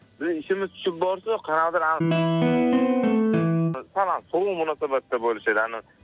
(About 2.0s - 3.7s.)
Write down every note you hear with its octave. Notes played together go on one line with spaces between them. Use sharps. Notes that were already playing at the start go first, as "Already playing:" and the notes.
Already playing: E3
E4
B3
C4
A3
E3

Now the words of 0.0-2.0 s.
biz ishimiz tushib borsa qanaqadir